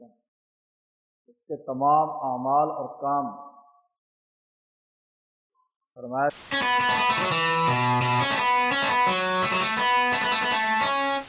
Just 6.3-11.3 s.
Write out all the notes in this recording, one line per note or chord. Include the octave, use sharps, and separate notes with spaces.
C#4
B3
B3
A3
B3
A3
E3
F#3
E3
B2
B2
C#4
A3
B3
C#4
A3
B3
F#3
A3
F#3
A3
B3
A3
B3
A3
B3
A3
C#4